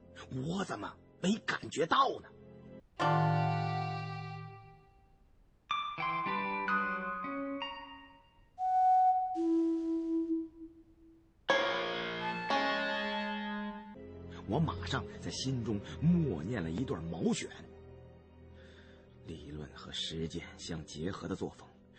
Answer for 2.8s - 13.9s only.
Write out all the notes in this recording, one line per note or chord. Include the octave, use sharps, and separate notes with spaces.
A2 D#3 D4 F4 G4 F#5
D6
E3 G5 C6
G3 D4 G4 B4
F#3 C6 D#6 F#6
C#4
A#5
F#5
E4
F3 A#3 C#5
A5
G#3 C#4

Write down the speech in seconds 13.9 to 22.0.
我马上在心中默念了一段毛选。理论和实践相结合的作风，